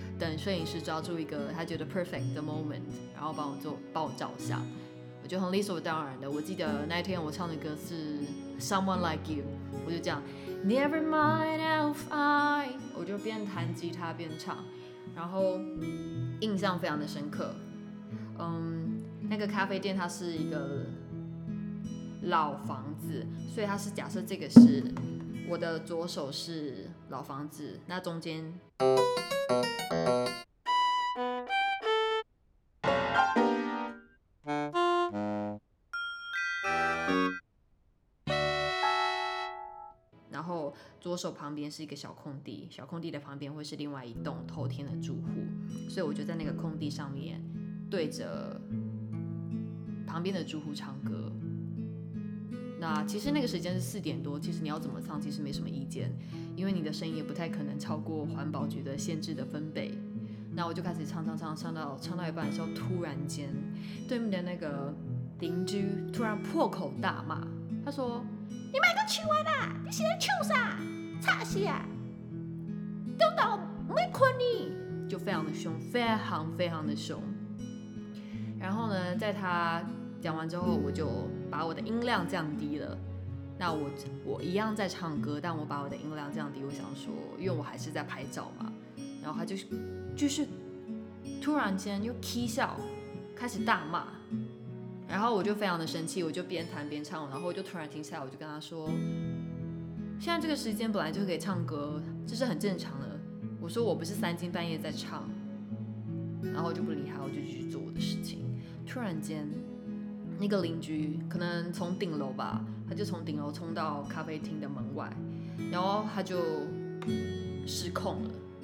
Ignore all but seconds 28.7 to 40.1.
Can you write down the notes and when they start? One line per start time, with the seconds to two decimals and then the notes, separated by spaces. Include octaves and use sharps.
28.80 C3
28.97 B4
29.17 F4
29.31 C#5
29.49 B2
29.63 A#4
29.79 F#5
29.91 E2
30.06 B2
30.26 F4
30.66 B5
31.16 B3
31.49 G5
31.83 A4
32.84 F1 B1 C#5
33.15 G5 A5 C6 F6 G6
33.36 A#3 B3 D4 G4 A#4
34.47 D3
34.74 F4
35.11 G#2
35.93 F6
36.33 G6 B6 D#7
36.64 E2 G4 D5 G5 E6 D#7
37.08 F#2 C#5 C#6 D#6
38.27 D2 F#4 D5 E5
38.83 G#5 A5 E6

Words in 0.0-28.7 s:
等摄影师抓住一个他觉得 perfect 的 moment，然后帮我做帮我照相。我就很理所当然的，我记得那一天我唱的歌是 Someone Like You，我就这样 Never mind I'll find，我就边弹吉他边唱，然后印象非常的深刻。嗯，那个咖啡店它是一个。老房子，所以它是假设这个是我的左手是老房子，那中间，